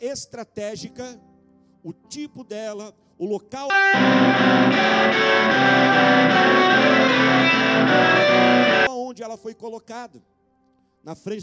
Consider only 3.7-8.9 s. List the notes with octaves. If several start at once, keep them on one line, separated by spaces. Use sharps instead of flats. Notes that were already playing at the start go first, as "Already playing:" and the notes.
Already playing: G4
B2 G3 C4
B2 G3 C4
A2 F#3 A3 G4
A2 F#3 A3 A4
C3 E3 G3 B3 G4
C3 E3 G3 B3
B2 F#3 A3 C4 F#4
F#4
B2 F#3 A3 C4 G4
D5
E5
C5
C3 E3 A3 B4
A4
F#4
E4
C3 E3 A3
B2 F#3 B3 D4
E4
D5
B2 F#3 B3
A2 F#3 A3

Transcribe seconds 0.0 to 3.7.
estratégica o tipo dela, o local